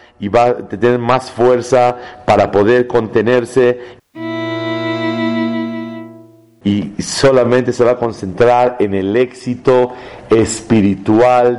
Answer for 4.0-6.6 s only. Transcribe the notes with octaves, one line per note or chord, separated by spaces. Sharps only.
A#2 A#3 E4